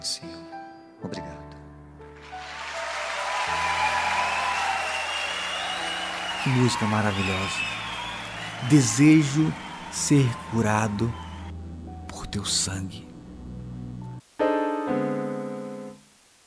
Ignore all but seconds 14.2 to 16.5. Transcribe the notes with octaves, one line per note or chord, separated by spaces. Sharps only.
D4 D#4 G#4 A4 C5 D#5
D3 G#3 B3 C4